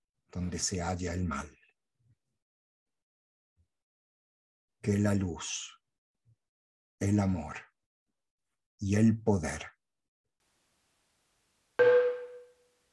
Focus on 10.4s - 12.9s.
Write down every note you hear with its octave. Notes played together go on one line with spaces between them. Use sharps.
B4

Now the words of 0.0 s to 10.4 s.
donde se halla el mal. Que la luz, el amor y el poder